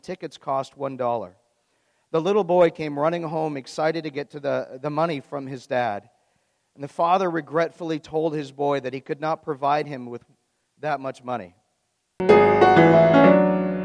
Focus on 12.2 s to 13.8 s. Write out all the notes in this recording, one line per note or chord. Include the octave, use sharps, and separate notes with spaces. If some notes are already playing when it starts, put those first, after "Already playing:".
Already playing: F#3
G#1 G#4
F#4
E3
E4
C#4
F#3 D4